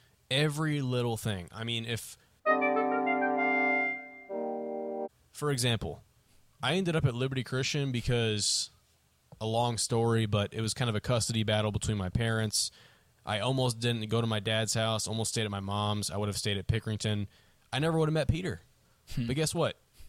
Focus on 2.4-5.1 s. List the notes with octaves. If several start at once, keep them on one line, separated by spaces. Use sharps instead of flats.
D3 G3 C4 D#5
D5
A4
A#4
F5
G5
F5
D#3 G3 A#3